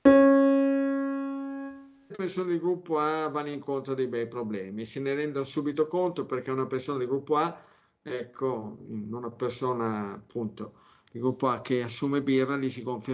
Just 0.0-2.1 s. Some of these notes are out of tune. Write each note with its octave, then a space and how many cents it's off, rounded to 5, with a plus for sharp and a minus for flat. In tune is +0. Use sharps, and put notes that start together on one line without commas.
C#4 -20